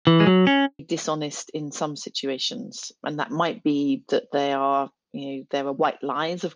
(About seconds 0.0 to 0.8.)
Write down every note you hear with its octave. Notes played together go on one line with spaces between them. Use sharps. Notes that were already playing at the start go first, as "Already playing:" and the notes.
E3
G#3
F#3
C#4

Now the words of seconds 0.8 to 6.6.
dishonest in some situations. And that might be that they are you know, there are white lies, of